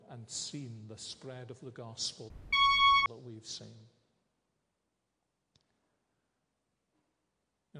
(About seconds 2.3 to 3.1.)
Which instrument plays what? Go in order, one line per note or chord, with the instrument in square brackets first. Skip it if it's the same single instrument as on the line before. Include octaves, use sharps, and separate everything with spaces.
[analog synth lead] C#6